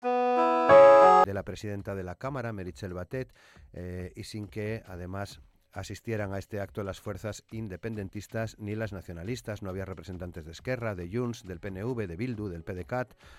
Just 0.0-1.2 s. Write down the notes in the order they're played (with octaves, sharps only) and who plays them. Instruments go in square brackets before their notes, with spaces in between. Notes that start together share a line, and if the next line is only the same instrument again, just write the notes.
[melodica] B3
E4
[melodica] G#4 [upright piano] C#5
[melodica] F#3